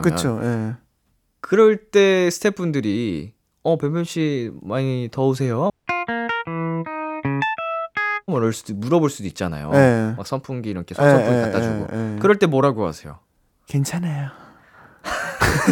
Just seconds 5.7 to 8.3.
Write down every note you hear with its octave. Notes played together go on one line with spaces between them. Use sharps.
F4
A#3
A#4
E3
D#4
C#3
A5
E5
G#4